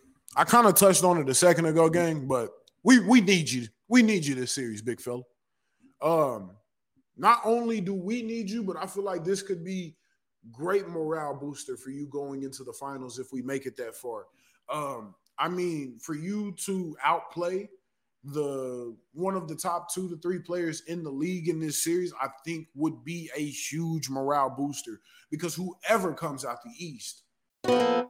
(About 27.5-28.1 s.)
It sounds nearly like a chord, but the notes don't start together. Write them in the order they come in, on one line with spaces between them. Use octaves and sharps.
F#4 B3 F3 A4 A#3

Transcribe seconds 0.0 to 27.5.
I kind of touched on it a second ago, gang, but we we need you. We need you this series, big fella. Um, not only do we need you, but I feel like this could be great morale booster for you going into the finals if we make it that far. Um, I mean, for you to outplay the one of the top two to three players in the league in this series, I think would be a huge morale booster because whoever comes out the East,